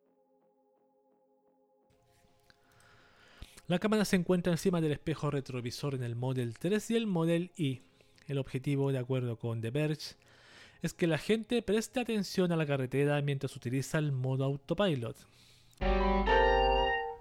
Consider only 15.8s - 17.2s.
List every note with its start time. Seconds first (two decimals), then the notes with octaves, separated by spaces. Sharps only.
15.81 G1 F#3 G3
16.00 B5
16.27 C3 A4 A#4 G5 A#5